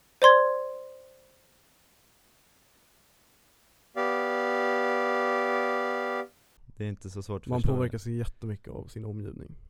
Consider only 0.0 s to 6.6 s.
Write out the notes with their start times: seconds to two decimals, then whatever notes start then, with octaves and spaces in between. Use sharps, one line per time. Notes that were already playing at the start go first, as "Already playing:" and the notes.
0.22 C5 D5 C6 G#6
3.96 B3 G4 D5 F5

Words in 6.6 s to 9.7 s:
Det är inte så svårt att Man förstå. påverkas jättemycket av sin omgivning